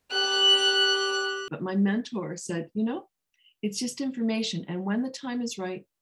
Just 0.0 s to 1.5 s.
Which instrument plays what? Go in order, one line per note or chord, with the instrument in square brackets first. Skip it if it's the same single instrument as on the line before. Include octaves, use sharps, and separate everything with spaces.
[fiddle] G4 F#6